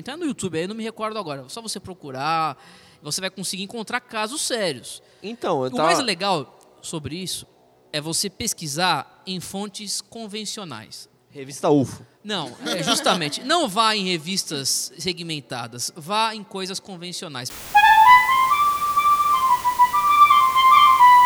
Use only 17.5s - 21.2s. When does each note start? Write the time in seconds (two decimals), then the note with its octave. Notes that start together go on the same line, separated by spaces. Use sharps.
17.75 G#5
17.83 A5
18.05 B5
18.28 C6
18.50 D6
18.73 D6
18.96 D6
19.19 D6
19.33 C6
19.49 B5
19.64 B5
19.78 B5
19.93 D6
20.09 D6
20.20 D6
20.31 C6
20.54 C6
20.71 D6
20.77 C6
20.99 B5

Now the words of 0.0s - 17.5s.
Tá no YouTube aí, eu não me recordo agora. Só você procurar, você vai conseguir encontrar casos sérios. Então, eu O tava... mais legal sobre isso é você pesquisar em fontes convencionais. Revista UFO. Não, é justamente. Não vá em revistas segmentadas, vá em coisas convencionais.